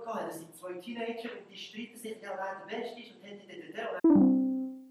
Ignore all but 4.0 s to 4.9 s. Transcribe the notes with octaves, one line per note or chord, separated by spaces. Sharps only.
E4
D4
G3
C4